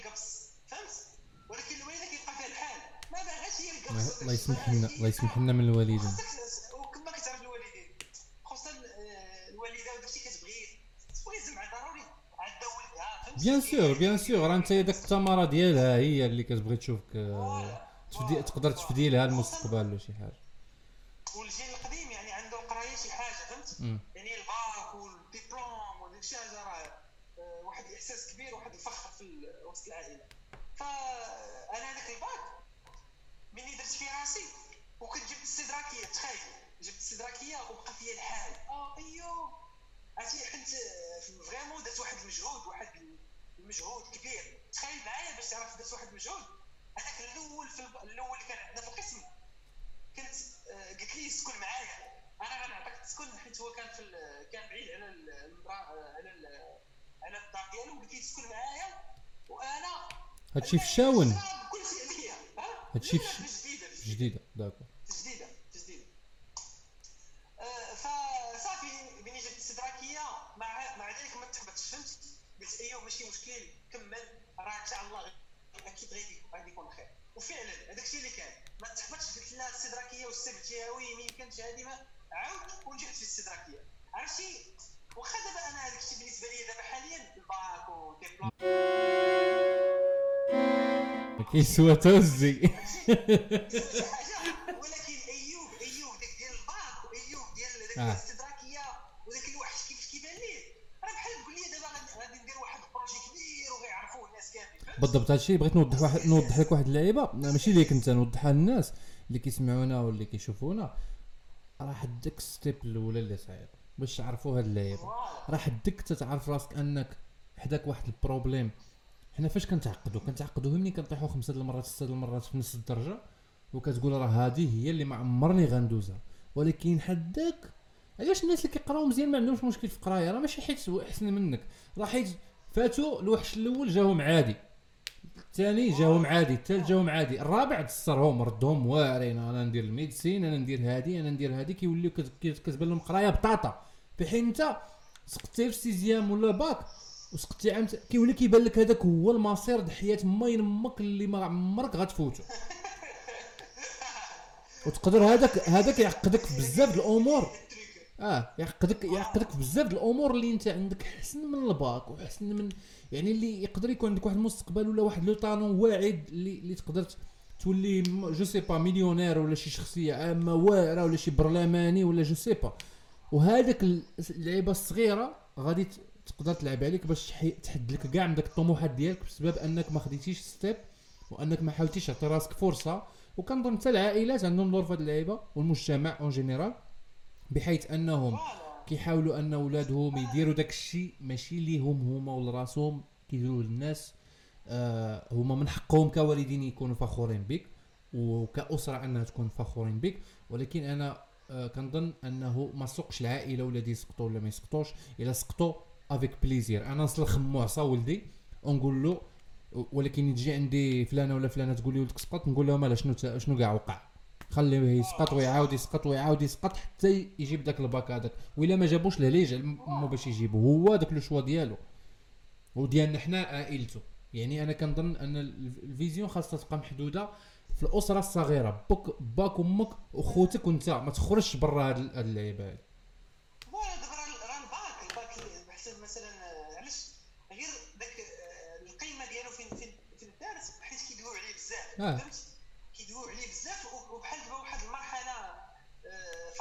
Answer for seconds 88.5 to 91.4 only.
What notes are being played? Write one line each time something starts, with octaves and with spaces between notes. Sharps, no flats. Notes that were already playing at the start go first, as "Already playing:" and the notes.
F4 F#4 C#5
A#3 C4 E4